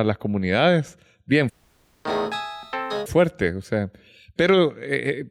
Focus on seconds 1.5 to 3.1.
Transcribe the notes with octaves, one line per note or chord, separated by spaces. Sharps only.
E2 A2 D#3 C4 G#4
E5 G#5 A5 D#6
C4 A4
C#3 G#3 G#4